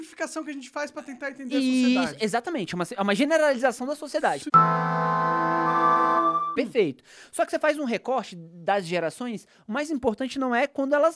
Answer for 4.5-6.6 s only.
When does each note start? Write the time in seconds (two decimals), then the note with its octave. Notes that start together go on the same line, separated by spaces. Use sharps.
4.54 E3 A3 B3 C4 E6
5.65 D6